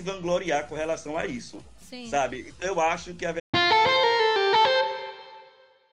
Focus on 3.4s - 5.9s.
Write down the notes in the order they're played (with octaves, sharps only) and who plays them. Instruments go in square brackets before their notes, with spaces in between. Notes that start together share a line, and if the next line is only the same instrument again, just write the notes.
[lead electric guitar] F4
A4
C5
A#4
A4
G4
A4
C5